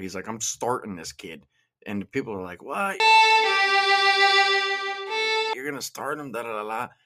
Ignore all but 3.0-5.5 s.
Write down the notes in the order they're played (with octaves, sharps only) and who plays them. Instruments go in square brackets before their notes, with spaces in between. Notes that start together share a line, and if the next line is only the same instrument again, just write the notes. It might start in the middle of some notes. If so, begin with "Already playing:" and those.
Already playing: [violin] A4
G4
A4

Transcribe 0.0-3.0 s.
He's like, I'm starting this kid. And people are like, what?